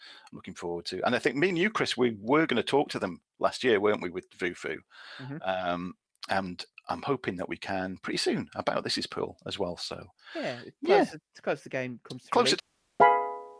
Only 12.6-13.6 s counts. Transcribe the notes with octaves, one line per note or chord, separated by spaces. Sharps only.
G#4 B4 F5 G#5 B5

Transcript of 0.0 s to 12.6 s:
looking forward to. And I think me and you, Chris, we were going to talk to them last year, weren't we, with VooFoo? Mhm. Um, and I'm hoping that we can pretty soon about this is pool as well. So Yeah, Yeah. closer, close the game comes to closer release.